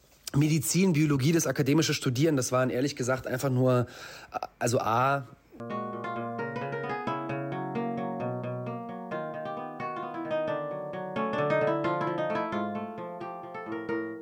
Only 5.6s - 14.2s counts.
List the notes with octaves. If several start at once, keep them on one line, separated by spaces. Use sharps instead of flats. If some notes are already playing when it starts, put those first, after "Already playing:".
Already playing: A#2
G#3 F#4
A#2
F4
A#2
C#3 A#4
B4
C#3
A#4
B3
G#4
C#3 E4
C#3
F#3
A#3
F#3
B2
B2
A#3
F#3
D#3 F4
D#3
G4
B3
D#3 F#4
F4
B3
E4
D#3
D#4
D3 D4
F#3
F#3
A3 C#4
D4
D3
D#4
D3
E4
F3 F4
E4
F3
D#4
A3
E4
G#2 F4
A3
F3
F3 G4
F3
A4
A2
A#4
A2 A#4